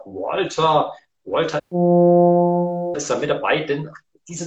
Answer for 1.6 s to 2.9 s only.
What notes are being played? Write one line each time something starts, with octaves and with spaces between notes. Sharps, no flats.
F3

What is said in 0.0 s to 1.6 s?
Walter. Walter